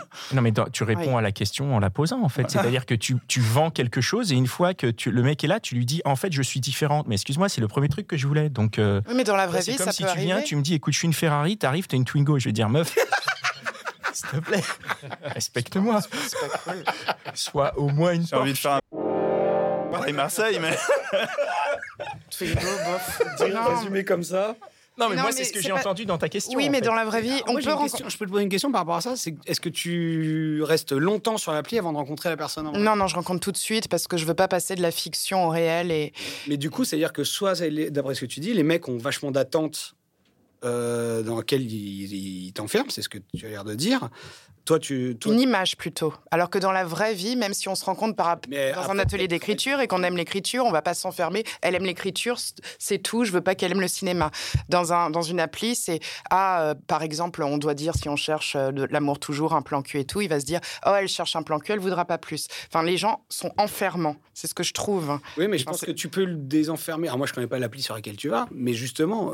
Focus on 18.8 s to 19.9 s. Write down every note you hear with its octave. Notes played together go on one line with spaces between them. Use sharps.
A2 D3 F3 G3 D#4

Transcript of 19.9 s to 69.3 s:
Paris-Marseille, mais. Twingo, bof. Résumé comme ça. Non, mais Non, moi, mais c'est ce que c'est j'ai pas- entendu dans ta question. Oui, mais fait. dans la vraie vie, Moi, on j'ai peut rencontrer. je peux te poser une question par rapport à ça. C'est est-ce que tu restes longtemps sur l'appli avant de rencontrer la personne en vrai? Non, non, je rencontre tout de suite parce que je veux pas passer de la fiction au réel et Mais du coup, c'est-à-dire que soit, c'est les- d'après ce que tu dis, les mecs ont vachement d'attentes euh, dans lesquelles ils, ils t'enferment, c'est ce que tu as l'air de dire. Toi, tu. Toi, une image plutôt. Alors que dans la vraie vie, même si on se rencontre par, Mais dans un atelier d'écriture et qu'on aime l'écriture, on va pas s'enfermer. Elle aime l'écriture, c'est tout. Je veux pas qu'elle aime le cinéma. Dans un dans une appli, c'est ah euh, par exemple, on doit dire si on cherche euh, de l'amour toujours, un plan cul et tout, il va se dire oh elle cherche un plan cul, elle voudra pas plus. Enfin les gens sont enfermants. C'est ce que je trouve. Oui, mais je Enfin, pense que tu peux le désenfermer. Alors, moi, je connais pas l'appli sur laquelle tu vas, mais justement.